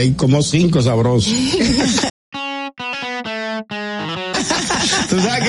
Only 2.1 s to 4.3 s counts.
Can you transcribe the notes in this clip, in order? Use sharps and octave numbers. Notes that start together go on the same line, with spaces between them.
C#4
B3
C#4
B3
A3
G#3
D#3
E3
F#3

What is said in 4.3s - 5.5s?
Tú sabes